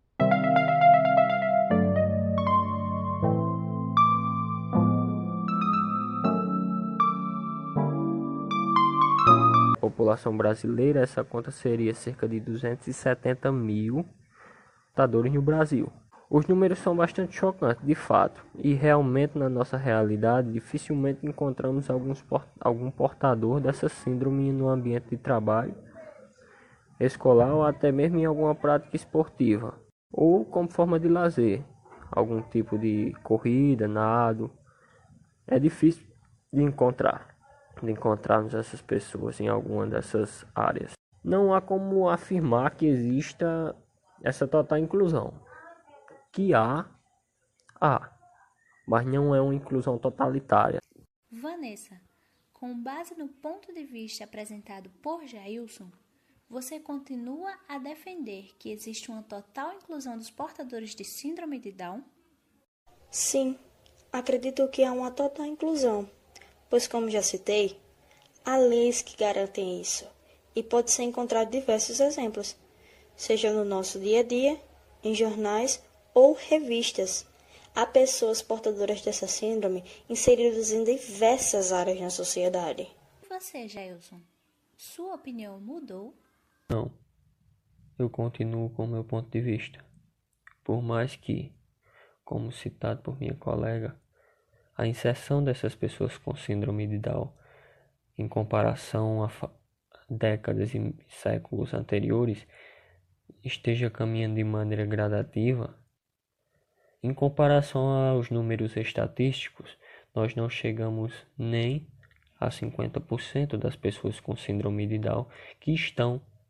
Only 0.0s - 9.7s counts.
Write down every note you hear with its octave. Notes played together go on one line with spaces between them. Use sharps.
C3 D#3 G3 C4 E5
F5
E5
F5
E5
F5
E5
F5
E5
F5
E5
G2 D3 F#3 A3 D5
D#5
C#6
C6
A2 E3 A3 C4
D6
A2 F3 G#3 B3
E6
D#6
E6
D#3 F#3 A3 C#4 E6
D6
D3 G3 A#3 C#4 E4
D6
C6
C#6
E6
A#2 F#3 A#3 C#4 E4 D#6
D6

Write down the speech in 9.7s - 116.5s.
população brasileira, essa conta seria cerca de 270 mil portadores no Brasil. Os números são bastante chocantes, de fato, e realmente na nossa realidade dificilmente encontramos alguns, algum portador dessa síndrome no ambiente de trabalho, escolar ou até mesmo em alguma prática esportiva, ou como forma de lazer, algum tipo de corrida, nado. É difícil de encontrar, de encontrarmos essas pessoas em alguma dessas áreas. Não há como afirmar que exista essa total inclusão que há, há, mas não é uma inclusão totalitária. Vanessa, com base no ponto de vista apresentado por Jailson, você continua a defender que existe uma total inclusão dos portadores de síndrome de Down? Sim, acredito que há uma total inclusão, pois, como já citei, há leis que garantem isso e pode ser encontrado diversos exemplos, seja no nosso dia a dia, em jornais ou revistas. Há pessoas portadoras dessa síndrome inseridas em diversas áreas na sociedade. E você, Jailson? Sua opinião mudou? Não. Eu continuo com meu ponto de vista. Por mais que, como citado por minha colega, a inserção dessas pessoas com síndrome de Down em comparação a décadas e séculos anteriores esteja caminhando de maneira gradativa, em comparação aos números estatísticos, nós não chegamos nem a 50% das pessoas com síndrome de Down que estão